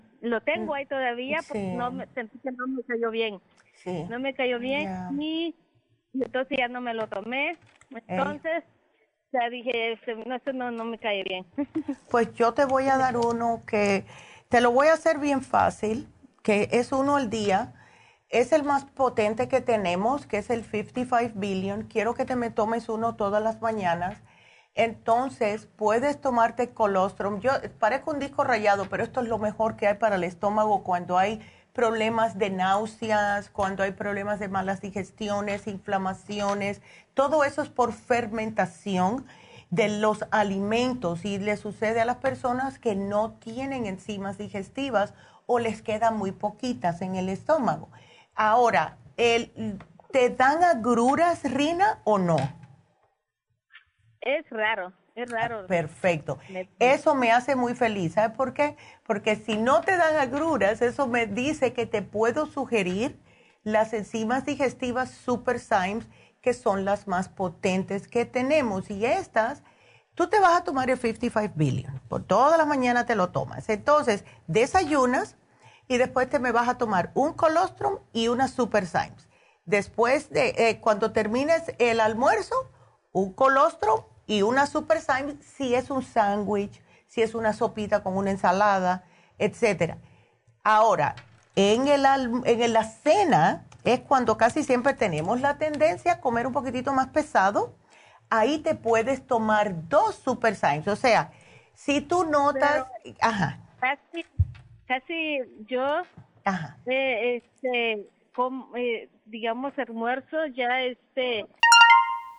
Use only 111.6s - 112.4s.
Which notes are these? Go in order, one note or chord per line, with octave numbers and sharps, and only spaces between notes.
A#5
F6
A#5
C6